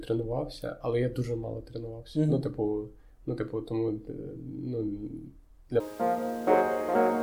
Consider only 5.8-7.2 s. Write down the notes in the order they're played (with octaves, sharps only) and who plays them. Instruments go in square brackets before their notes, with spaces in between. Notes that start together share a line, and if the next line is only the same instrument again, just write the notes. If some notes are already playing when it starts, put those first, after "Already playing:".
Already playing: [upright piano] D#4 G#4 C5
[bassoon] F3 [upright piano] A#3
[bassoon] F#3 [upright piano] D#4 G#4 C5
[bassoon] F3
[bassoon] F#3 [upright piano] A#3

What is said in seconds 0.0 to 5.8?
тренувався, але я дуже мало тренувався. Mm-hmm. Ну, типу, ну, типу, тому е, ну, для